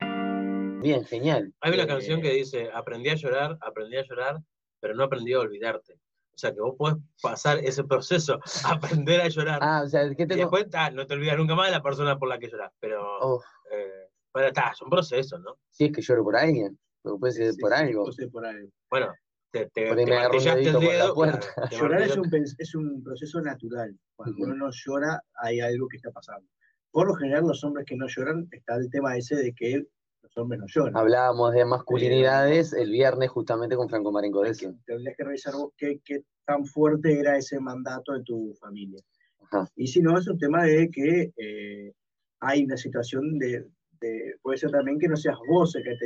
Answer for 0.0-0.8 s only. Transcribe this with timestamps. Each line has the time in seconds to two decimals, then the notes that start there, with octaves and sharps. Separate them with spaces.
0.02 G3 A#3 D4 F5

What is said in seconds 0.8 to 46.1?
bien, genial. Hay una Eh, canción que dice, aprendí a llorar, aprendí a llorar, pero no aprendí a olvidarte. O sea que vos podés pasar ese proceso, aprender a llorar, Ah, o sea, ¿qué y tengo? después ta, no te olvidas nunca más de la persona por la que lloras. Pero, Oh, eh, bueno, está, es un proceso, ¿no? si es que lloro por alguien, pero puede ser Sí, por sí, algo. no sé, por algo. Bueno, te, te, te me agarró un martillaste el dedito por la dedo. puerta. claro, te Llorar es un, pens- es un proceso natural. Cuando uno no llora, hay algo que está pasando. Por lo general, los hombres que no lloran, está el tema ese de que los hombres no lloran. Hablábamos de masculinidades el viernes justamente con Franco Marenco de eso. Tendrías que revisar vos qué, qué tan fuerte era ese mandato de tu familia. Ajá. Y si no, es un tema de que eh, hay una situación de, de- Puede ser también que no seas vos el que te